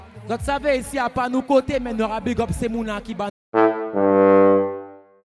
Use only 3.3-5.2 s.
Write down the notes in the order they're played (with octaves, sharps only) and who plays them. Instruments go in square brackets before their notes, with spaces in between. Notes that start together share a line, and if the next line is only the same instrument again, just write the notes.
[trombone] A2
G2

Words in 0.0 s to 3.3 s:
vous savez ici à pas nous côté Mais nous big up c'est mouna qui bat